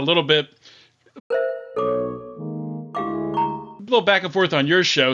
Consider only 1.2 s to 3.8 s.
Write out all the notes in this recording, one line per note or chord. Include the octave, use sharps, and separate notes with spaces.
A#4 C5 E5
B1 A4 C#5 D6
D#3 G#3 A#3
D2 G#3 E4 G4 F5 D6
A#5 C#6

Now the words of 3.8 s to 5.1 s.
little back and forth on your show.